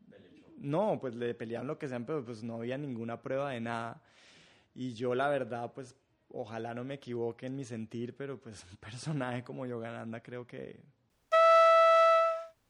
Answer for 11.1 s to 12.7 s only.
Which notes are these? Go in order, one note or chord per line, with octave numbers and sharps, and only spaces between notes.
E5